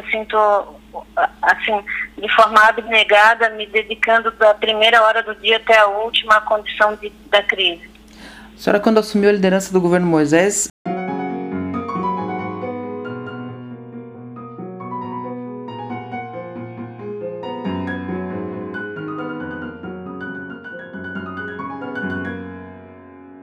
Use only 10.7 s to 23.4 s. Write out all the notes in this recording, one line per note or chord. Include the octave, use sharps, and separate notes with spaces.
F#3 F5
F#5
C#3 G#5
F#5
A#3
F#2
A#3 D#6
C#6
F#3
B5
G#2 G#5
F#5
G#2 F#5
B3
G#3
B2 F6
B2 F6
B2
A#3
A#3
B2
A#3 D#6
F#3
B2 C#6
B5
B2 A#5
B5
B3
G#3
A#2 A#5
G#5
A#2 F#5
A#3 F#5
F3
A#2
A#2
G#3
F3
B3 A#5
F#2 A#5
B3 G#6
F#3
G#2
G#2
G#3 F#6
D#3 F6
D#6
B3 F6
F6
F2 F#6
F#6
A#3 F6
F#3 F6
C#3 D#6
F#6
C#3
F#6
A#3 F6
F#6
F3
G#6
F#2 F#6
F#6
F#2 F6
D#6
G#3 F#6
G#6
C#3 C#6
G#5
B3 F6
F#6
F#2
F#6
A#3 G#6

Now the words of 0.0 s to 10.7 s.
assim, estou, assim, de forma abnegada, me dedicando da primeira hora do dia até a última condição de, da crise. A senhora, quando assumiu a liderança do governo Moisés,